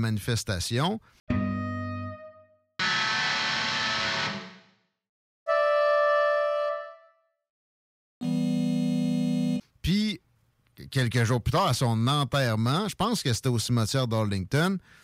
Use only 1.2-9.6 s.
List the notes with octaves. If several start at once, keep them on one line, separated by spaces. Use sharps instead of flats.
G2 G3 B3 D#5
F#3 A3
D5 E5
E3 G3 B3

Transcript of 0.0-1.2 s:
manifestation.